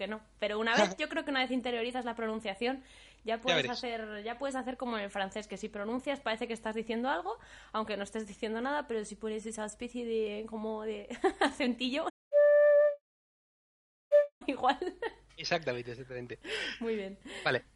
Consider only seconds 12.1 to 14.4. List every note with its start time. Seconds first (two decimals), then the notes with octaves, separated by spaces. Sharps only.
12.33 D5
14.11 D5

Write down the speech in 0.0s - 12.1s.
que no. Pero una vez, yo creo que una vez interiorizas la pronunciación, ya puedes hacer, ya puedes hacer como en el francés, que si pronuncias parece que estás diciendo algo, aunque no estés diciendo nada, pero si pones esa especie de como de acentillo,